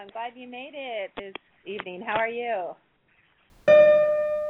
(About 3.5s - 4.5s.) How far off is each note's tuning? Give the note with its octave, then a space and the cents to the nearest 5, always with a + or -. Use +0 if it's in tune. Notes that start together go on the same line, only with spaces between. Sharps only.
D5 +45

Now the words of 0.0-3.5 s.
I'm glad you made it this evening. How are you?